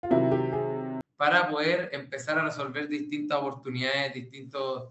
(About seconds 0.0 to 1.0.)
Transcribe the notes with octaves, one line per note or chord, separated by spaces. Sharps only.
F4
C3 D#3 F#3 E4
G4
G#4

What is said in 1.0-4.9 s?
para poder empezar a resolver distintas oportunidades, distintas